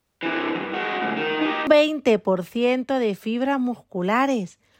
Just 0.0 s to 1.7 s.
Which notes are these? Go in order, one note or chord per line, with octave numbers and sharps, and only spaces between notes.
C3 E3
E2 G2
G#3 F#4
D2 G#2
D#3
D#4 G4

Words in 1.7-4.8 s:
20% de fibras musculares,